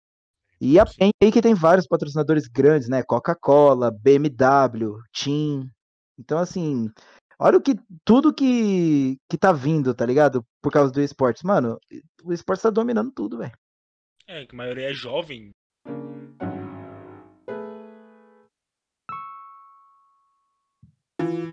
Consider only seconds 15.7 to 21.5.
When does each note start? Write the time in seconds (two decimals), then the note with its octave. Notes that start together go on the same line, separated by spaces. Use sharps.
15.85 C#3 A#3 D4
16.40 G#1 G2 F#3 C#4 F#5
17.48 A3 G#4 B4
19.09 C#6 E6
21.19 E3 F4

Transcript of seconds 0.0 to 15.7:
E a PEN aí que tem vários patrocinadores grandes, né, Coca-Cola, BMW, TIM. Então assim, olha o que tudo que que tá vindo, tá ligado? Por causa do esportes. Mano, o esporte tá dominando tudo, velho. É, que a maioria é jovem.